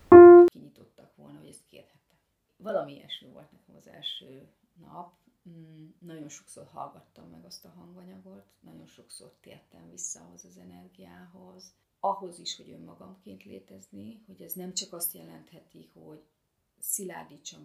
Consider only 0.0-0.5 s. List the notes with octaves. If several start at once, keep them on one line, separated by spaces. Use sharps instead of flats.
F4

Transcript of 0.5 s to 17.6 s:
kinyitottak volna, hogy ezt kérhetek. Valami ilyesmi volt nekem az első nap. Mm, nagyon sokszor hallgattam meg azt a hanganyagot, nagyon sokszor tértem vissza ahhoz az energiához, ahhoz is, hogy önmagamként létezni, hogy ez nem csak azt jelentheti, hogy szilárdítsam